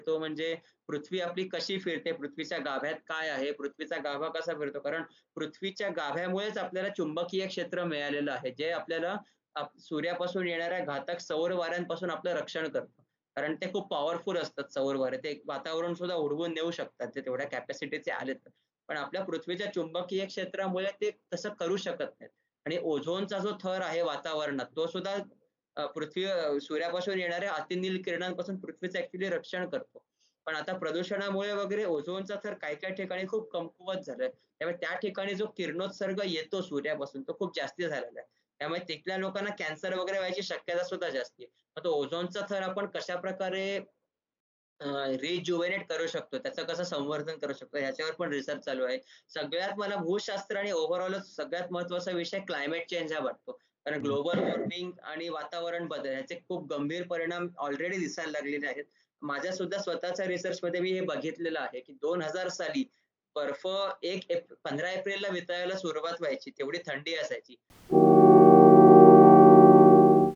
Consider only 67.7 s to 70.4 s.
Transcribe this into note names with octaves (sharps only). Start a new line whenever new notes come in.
D#3 F#3 A#3 E4 F#4 G4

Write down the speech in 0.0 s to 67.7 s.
तो म्हणजे पृथ्वी आपली कशी फिरते पृथ्वीच्या गाभ्यात काय आहे पृथ्वीचा गाभा कसा फिरतो? कारण पृथ्वीच्या गाभ्यामुळेच आपल्याला चुंबकीय क्षेत्र मिळालेलं आहे जे आपल्याला सूर्यापासून येणाऱ्या घातक सौर वाऱ्यांपासून आपलं रक्षण करतं. कारण ते खूप पॉवरफुल असतात सौर वारे ते वातावरण सुद्धा उडवून नेऊ शकतात ते तेवढ्या कॅपॅसिटीचे आलेत. पण आपल्या पृथ्वीच्या चुंबकीय क्षेत्रामुळे ते तसं करू शकत नाहीत. आणि ओझोनचा जो थर आहे वातावरणात तो सुद्धा पृथ्वी सूर्यापासून येणाऱ्या अतिनील किरणांपासून पृथ्वीचं ऍक्च्युली रक्षण करतो. पण आता प्रदूषणामुळे वगैरे ओझोनचा थर काही काही ठिकाणी खूप कमकुवत झालाय. त्यामुळे त्या ठिकाणी जो किरणोत्सर्ग येतो सूर्यापासून तो खूप जास्ती झालेला आहे. त्यामुळे तिथल्या लोकांना कॅन्सर वगैरे व्हायची शक्यता सुद्धा जास्ती आहे. मग तो ओझोनचा थर आपण कशा प्रकारे रिज्युवेनेट करू शकतो? त्याचं कसं संवर्धन करू शकतो? ह्याच्यावर पण रिसर्च चालू आहे. सगळ्यात मला भूशास्त्र आणि ओव्हरऑलच सगळ्यात महत्त्वाचा विषय क्लायमेट चेंज हा वाटतो. कारण ग्लोबल वॉर्मिंग आणि वातावरण बदल ह्याचे खूप गंभीर परिणाम ऑलरेडी दिसायला लागलेले आहेत. माझ्या सुद्धा स्वतःच्या रिसर्च मध्ये मी हे बघितलेलं आहे की दोन हजार साली बर्फ एक पंधरा एप्रिलला वितळायला सुरुवात व्हायची तेवढी थंडी असायची.